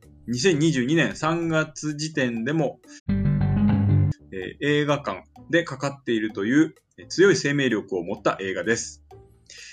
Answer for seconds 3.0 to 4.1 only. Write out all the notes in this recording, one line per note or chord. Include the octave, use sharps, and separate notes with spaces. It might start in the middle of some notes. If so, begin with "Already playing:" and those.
G1 G3
D3 G3
G1 G3
G2 G#3
G2 C#4
D3 D4